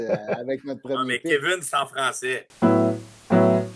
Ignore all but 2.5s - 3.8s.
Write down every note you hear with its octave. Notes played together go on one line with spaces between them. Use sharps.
A2 F#3 B3 E4
A2 F#3 B3 E4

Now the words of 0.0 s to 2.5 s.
avec notre premier. Non, mais Kevin, c'est en français.